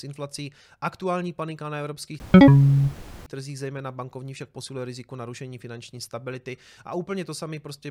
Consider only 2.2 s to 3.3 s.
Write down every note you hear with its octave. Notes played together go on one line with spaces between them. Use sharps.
F#3
C#4
C#3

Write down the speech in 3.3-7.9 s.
trzích, zejména bankovní, však posiluje riziko narušení finanční stability a úplně to samé prostě